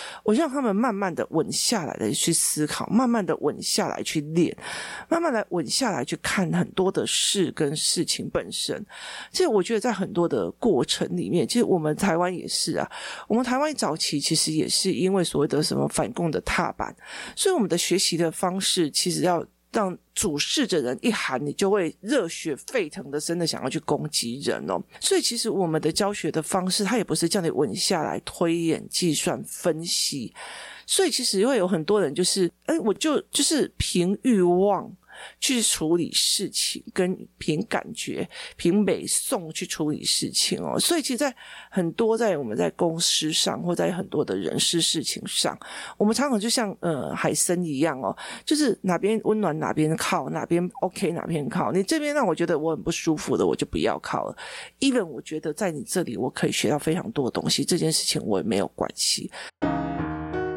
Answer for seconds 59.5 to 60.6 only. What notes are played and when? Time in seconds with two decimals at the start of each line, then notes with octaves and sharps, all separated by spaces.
59.62 C#2 C#3 E3 D#4
59.98 D#2 D#3
60.33 D#3 F#4